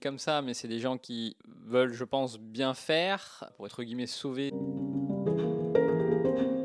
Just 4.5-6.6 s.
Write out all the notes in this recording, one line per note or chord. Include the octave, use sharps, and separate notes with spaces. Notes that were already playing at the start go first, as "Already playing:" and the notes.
Already playing: C#3 G3 C4 A#4
C#3
C#4
C#3
G3
E3 G#4
A#3
E3
C#4 A#4
E3 G#4
G4
A#3 G#4
C4 C5
C4